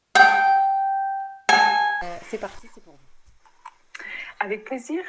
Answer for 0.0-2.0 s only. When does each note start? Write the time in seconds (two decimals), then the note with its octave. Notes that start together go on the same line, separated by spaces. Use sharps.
0.15 G5
1.49 G#5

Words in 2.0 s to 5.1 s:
c'est parti, c'est pour vous. Avec plaisir.